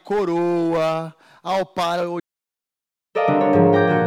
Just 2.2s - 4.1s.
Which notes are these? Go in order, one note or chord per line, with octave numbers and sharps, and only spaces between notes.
A4 A#4 D5 D#5 F5 A#5
D3 G3 C4 D4
C#5
G#2 F3
G5 A#5 D6 G6 G#6
A#2 D3 F#4 A#6